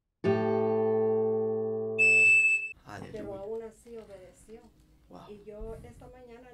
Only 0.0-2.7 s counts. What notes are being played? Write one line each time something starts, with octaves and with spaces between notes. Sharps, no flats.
A2 G4 A4
E7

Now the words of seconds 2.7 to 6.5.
pero aún así obedeció. Wow. Y yo esta mañana